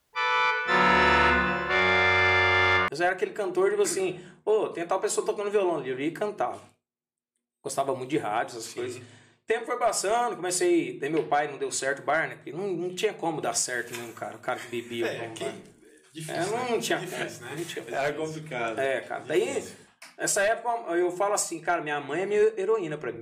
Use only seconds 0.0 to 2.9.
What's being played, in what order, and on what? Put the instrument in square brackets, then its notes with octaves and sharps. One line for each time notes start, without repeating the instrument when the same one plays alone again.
[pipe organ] A4 B4 D6
D2 F#3 B3 F4 E6 A6
F#2 F#4 D5 F5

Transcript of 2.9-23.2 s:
Eu era aquele cantor, tipo assim, pô, tem tal pessoa tocando violão ali, eu ia e cantava. Gostava muito de rádio, essas coisas. O tempo foi passando, comecei. Daí meu pai não deu certo, bar, né? Porque não, não tinha como dar certo mesmo, cara. O cara que bebia. É, que... Difícil, É, não, né? tinha. Difícil, né? não tinha. Era complicado. É, cara. Daí, nessa época, eu falo assim, cara, minha mãe é minha heroína pra mim.